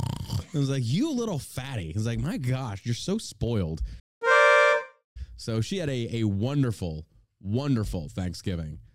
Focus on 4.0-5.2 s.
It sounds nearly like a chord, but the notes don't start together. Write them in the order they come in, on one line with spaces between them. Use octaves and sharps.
A#4 C5 D5